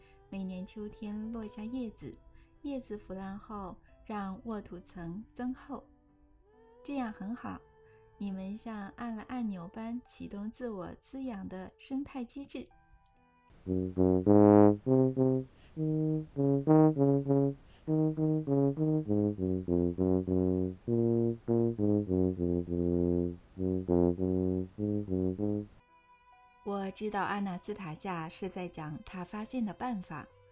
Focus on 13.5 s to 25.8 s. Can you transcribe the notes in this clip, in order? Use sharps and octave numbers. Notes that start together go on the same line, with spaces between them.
F#2
F#2
G#2
C3
C3
D#3
C#3
D#3
C#3
C#3
D#3
D#3
C#3
D#3
G#2
F#2
F2
F#2
F#2
A#2
A#2
G#2
F#2
F2
F2
F#2
F2
F#2
G#2
F#2
G#2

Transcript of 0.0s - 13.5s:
每年秋天落下叶子，叶子腐烂后让沃土层增厚，这样很好。你们像按了按钮般启动自我滋养的生态机制。